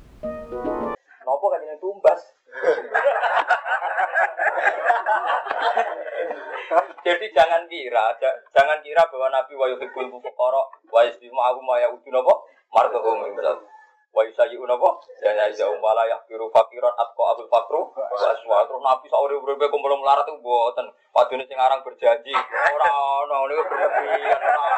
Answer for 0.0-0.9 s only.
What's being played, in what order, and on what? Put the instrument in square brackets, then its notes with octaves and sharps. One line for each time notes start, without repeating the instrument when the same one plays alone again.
[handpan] A#3 D#5
F#4 B4
C#4 D#4 F4 G#4 A4 D#5
A#3 D5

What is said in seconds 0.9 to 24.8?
Nopo kan ini tumbas. Jadi jangan kira, jangan kira bahwa Nabi wa yuhibbul fuqara wa yaslimu aku ma ya'udun apa? Martuhum misal. Wa yusayi'un apa? Dan ya'izahum wa la yahkiru fakiran atqa abul fakru wa aswa. Terus Nabi sauri uripe kumpul melarat itu mboten. Padune sing aran berjanji ora ono niku berlebihan ora